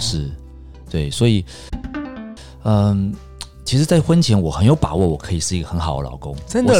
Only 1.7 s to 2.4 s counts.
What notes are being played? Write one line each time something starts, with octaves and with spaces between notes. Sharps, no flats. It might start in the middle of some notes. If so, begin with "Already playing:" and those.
C4
C4
D4
C4
A3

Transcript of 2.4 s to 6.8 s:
嗯，其实，在婚前我很有把握，我可以是一个很好的老公。真的？